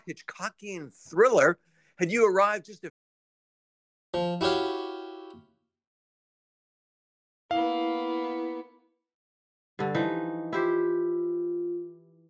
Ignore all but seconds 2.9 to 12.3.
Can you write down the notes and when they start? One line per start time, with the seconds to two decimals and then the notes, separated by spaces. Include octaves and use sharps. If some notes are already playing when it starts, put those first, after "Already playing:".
4.14 F3
4.41 E4 F#4 G4 C#5 F5
7.51 A#3 B3 E4 F5
9.79 G2 D3
9.95 E3 F3 D#4
10.53 E4 F4 G4 C5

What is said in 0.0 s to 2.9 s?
Hitchcockian thriller, had you arrived just a